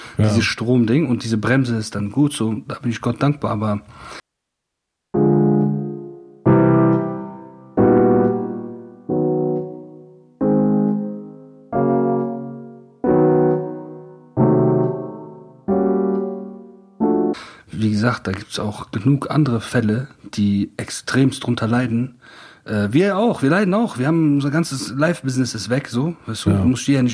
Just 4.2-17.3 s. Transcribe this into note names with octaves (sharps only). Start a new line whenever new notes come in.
D3 F3 G#3
C3 E3 G3
A#2 G3 B3 D#4 F#4
D#3 F#3 B3
D#3 G#3 C4
C#3 F#3 A#3
D#3 F#3 B3
C3 D#3 F#3 A3
G3 A#3 C#4 F#4
F3 A3 D4 F#4 A4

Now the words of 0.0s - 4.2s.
Dieses Stromding und diese Bremse ist dann gut, so, da bin ich Gott dankbar, aber